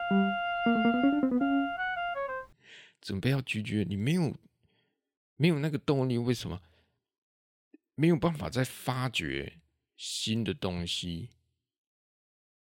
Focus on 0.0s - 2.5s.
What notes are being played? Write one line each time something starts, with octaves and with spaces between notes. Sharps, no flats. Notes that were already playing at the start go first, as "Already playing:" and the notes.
Already playing: F5
G3
A#3
A3
A#3
B3
C#4
D4
C4
B3
C#4 F5
F#5
F5
C#5
C5